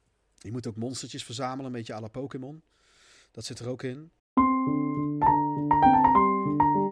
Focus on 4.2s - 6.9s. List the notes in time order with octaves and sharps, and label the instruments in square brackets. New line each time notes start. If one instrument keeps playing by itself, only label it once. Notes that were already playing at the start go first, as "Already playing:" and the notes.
[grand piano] C4 C6
D3
D3
A5
D3 A#5
D3
A#5
C4 G5
A5
A#5
G3 C6
D3
A#5
G3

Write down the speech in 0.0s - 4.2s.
Je moet ook monstertjes verzamelen, een beetje à Pokémon. Dat zit er ook in.